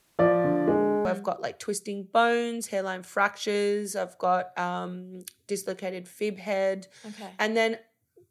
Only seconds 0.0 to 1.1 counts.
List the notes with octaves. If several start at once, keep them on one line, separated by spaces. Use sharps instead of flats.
F3 D5
D3
G#3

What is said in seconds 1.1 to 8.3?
I've got like twisting bones, hairline fractures. I've got um, dislocated fib head, okay. and then